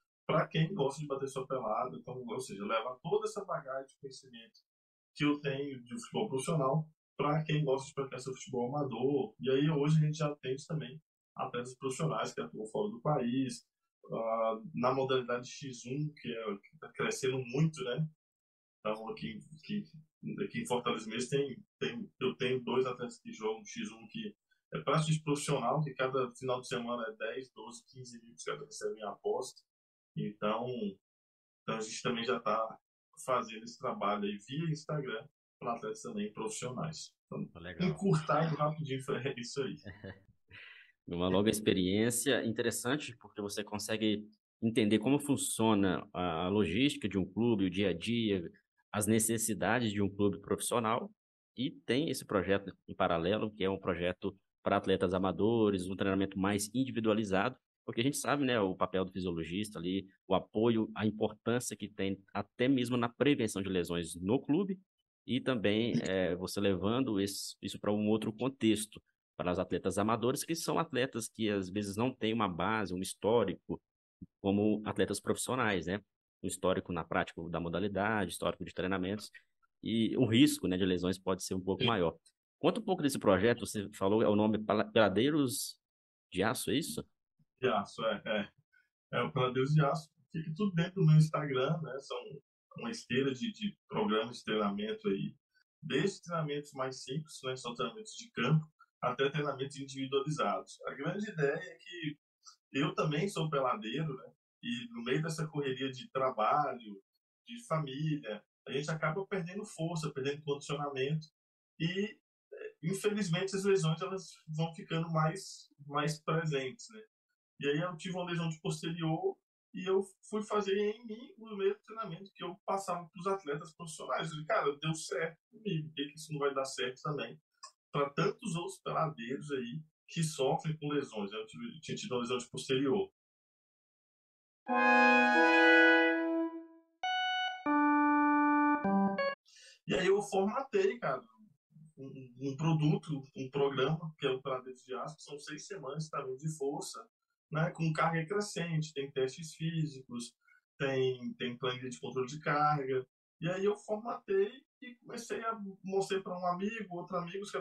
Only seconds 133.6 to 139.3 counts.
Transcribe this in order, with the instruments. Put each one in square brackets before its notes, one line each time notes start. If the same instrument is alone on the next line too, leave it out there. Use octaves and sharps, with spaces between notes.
[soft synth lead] B3 [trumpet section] D#4 F#5 G#5 [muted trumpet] C5
[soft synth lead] E4 [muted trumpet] B4
[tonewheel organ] F#5
D4
G3
C#5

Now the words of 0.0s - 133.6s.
para quem gosta de bater sua pelada, então, ou seja, levar toda essa bagagem de conhecimento que eu tenho de futebol profissional para quem gosta de praticar seu futebol amador. E aí hoje a gente já atende também atletas profissionais que atuam fora do país, uh, na modalidade X1, que é, está crescendo muito, né? Então, aqui, aqui, aqui em Fortaleza mesmo, tem, tem, eu tenho dois atletas que jogam X1 que é praticamente profissional, que cada final de semana é 10, 12, 15 mil que cada recebem a aposta. Então, então, a gente também já está fazendo esse trabalho aí via Instagram para atletas também profissionais. Então, Legal. encurtado rapidinho foi isso aí. uma longa experiência interessante, porque você consegue entender como funciona a logística de um clube, o dia a dia, as necessidades de um clube profissional, e tem esse projeto em paralelo, que é um projeto para atletas amadores, um treinamento mais individualizado, porque a gente sabe, né, o papel do fisiologista ali, o apoio, a importância que tem até mesmo na prevenção de lesões no clube, e também é, você levando isso para um outro contexto, para os atletas amadores, que são atletas que às vezes não têm uma base, um histórico, como atletas profissionais, né? Um histórico na prática da modalidade, histórico de treinamentos, e o risco né, de lesões pode ser um pouco maior. Conta um pouco desse projeto, você falou, é o nome Peladeiros de Aço, é isso? De Aço, é. É, é o Peladeiros de Aço. Fica tudo dentro do meu Instagram, né? São uma esteira de, de programas de treinamento aí, desde treinamentos mais simples, né? São treinamentos de campo, até treinamentos individualizados. A grande ideia é que eu também sou peladeiro, né? E no meio dessa correria de trabalho, de família, a gente acaba perdendo força, perdendo condicionamento e infelizmente as lesões elas vão ficando mais mais presentes, né? E aí eu tive uma lesão de posterior e eu fui fazer em mim o mesmo treinamento que eu passava para os atletas profissionais. Eu falei, cara, deu certo comigo, por que isso não vai dar certo também? Para tantos outros peladeiros aí que sofrem com lesões. Eu tinha tido uma lesão de posterior.